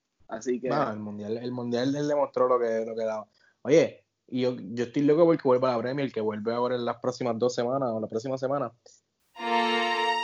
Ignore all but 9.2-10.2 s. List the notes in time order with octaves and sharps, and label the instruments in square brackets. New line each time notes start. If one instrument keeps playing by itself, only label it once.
[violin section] A#3 F4 A4 A#5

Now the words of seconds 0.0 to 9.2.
Así que el mundial el mundial él demostró lo que lo que daba. Oye, y yo, yo estoy loco porque vuelva a la Premier, que vuelve ahora en las próximas dos semanas o la próxima semana.